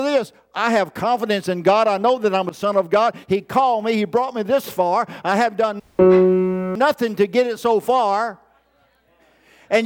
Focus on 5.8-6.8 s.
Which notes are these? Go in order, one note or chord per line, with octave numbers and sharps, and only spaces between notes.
F#3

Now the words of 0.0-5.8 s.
this. I have confidence in God. I know that I'm a son of God. He called me. He brought me this far. I have done